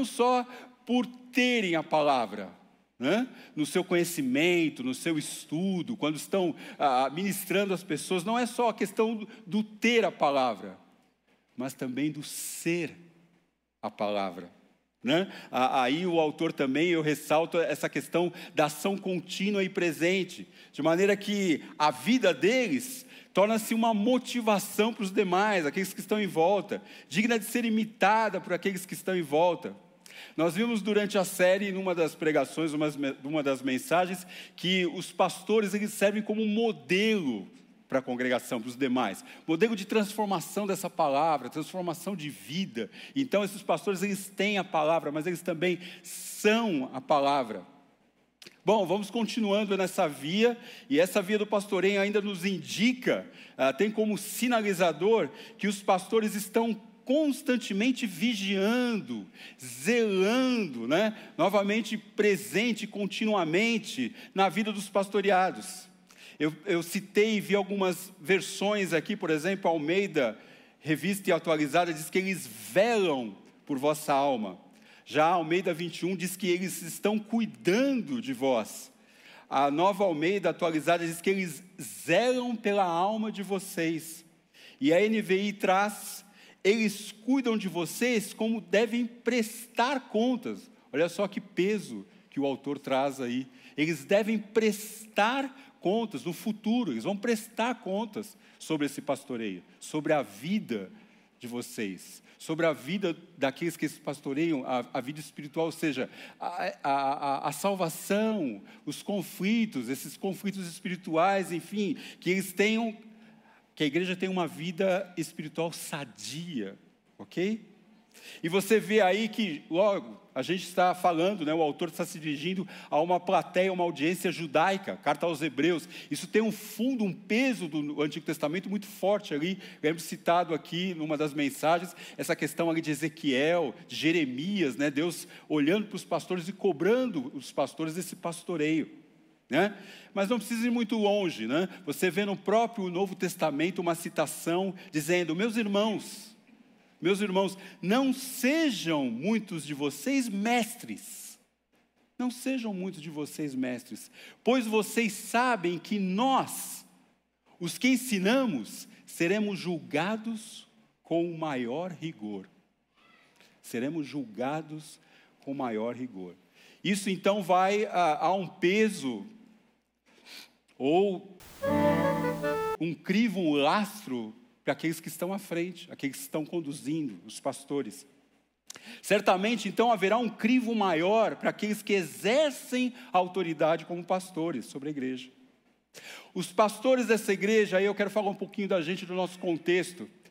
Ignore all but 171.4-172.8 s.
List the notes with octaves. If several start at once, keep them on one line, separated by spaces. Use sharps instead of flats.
F#2 E3 A3 D4 C#5
D5
C#5
B4
D4 A4